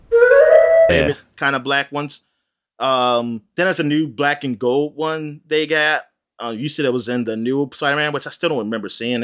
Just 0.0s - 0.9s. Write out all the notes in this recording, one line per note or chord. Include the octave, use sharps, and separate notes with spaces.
A#4
B4
C#5
D#5
E5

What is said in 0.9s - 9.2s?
favorite kind of black ones. Um, then there's a new black and gold one they got. Uh, you said it was in the new Spider-Man, which I still don't remember seeing